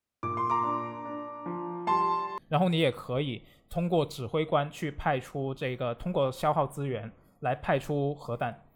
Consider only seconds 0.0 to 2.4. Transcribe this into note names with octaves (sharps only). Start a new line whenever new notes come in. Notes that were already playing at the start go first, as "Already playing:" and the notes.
A#2 D6
C6
A#5 D6
D4
D4
F3
G3 A5 C6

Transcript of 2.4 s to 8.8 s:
然后你也可以通过指挥官去派出这个通过消耗资源来派出核弹。